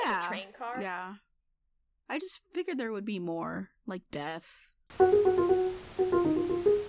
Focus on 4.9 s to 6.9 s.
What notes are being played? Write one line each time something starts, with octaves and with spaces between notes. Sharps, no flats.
F#4
G#4
F#4
F4
F#4
F#4
F4
D#4
F4
F4
G#4